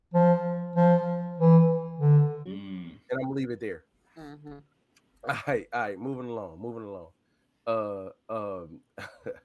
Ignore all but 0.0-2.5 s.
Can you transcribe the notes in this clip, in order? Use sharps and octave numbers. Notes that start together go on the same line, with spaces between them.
F3
F3
E3
D3